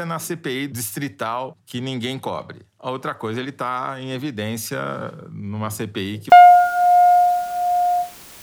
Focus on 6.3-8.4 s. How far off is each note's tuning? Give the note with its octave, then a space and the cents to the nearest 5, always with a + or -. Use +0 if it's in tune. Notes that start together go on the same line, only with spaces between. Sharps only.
F5 +30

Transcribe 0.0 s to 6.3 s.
na CPI distrital que ninguém cobre. A outra coisa ele está em evidência numa CPI que